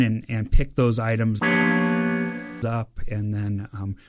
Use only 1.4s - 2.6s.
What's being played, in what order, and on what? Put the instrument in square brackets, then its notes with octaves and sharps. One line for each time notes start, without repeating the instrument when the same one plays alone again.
[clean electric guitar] F3 A#3 B3 D4 G4 C#5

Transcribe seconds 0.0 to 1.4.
and, and pick those items